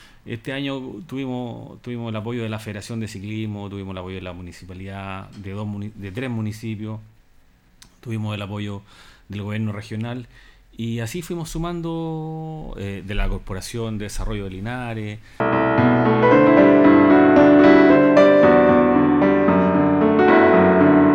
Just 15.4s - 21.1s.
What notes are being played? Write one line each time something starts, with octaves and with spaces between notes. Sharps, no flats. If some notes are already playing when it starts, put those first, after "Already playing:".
Already playing: C2 B2 A3
C2
B2
A3
B4
D3 C5
E4
G3 D4
G2 E4
G2 F#4
D3 D4
F#4
G3 E4
D3 C5
G3 D5
E2 F#4
E2
D3
G3
F#2
D3
A3
F#4
G1 E4
F#2
D3